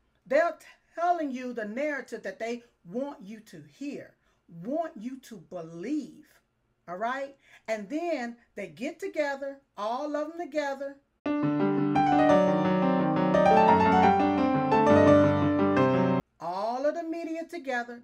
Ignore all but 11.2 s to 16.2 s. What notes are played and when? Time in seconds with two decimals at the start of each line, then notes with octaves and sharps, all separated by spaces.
11.26 D4
11.43 D3
11.60 G3
11.77 D3
11.95 D3 G5
12.06 F#5
12.12 D4
12.19 D#5
12.29 F#3 D5
12.47 D#3
12.65 F#3
12.82 C4
12.99 D#3
13.16 F#3
13.34 D#4 D5
13.46 G5
13.51 A3
13.57 A5
13.68 F#2 A#5
13.80 A5
13.85 F#2
13.92 F#5
14.03 G3 G5
14.20 D4
14.38 C4
14.54 D3
14.72 A3 A5
14.86 G2 D5
14.96 D#5
15.06 D3 D5
15.24 D3
15.42 D3
15.59 G3
15.76 C3 C5
15.93 F#3